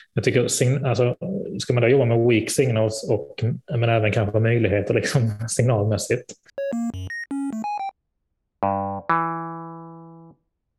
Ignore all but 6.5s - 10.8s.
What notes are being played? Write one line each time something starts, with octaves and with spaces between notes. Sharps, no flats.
C#5
A#3
F#2
A#6
C#4
A3
G#5
G5
G2
E3